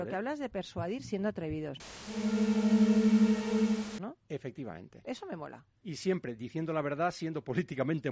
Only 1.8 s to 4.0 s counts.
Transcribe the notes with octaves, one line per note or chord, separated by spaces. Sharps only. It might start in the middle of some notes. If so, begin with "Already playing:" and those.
G#3 A3 A4 A#4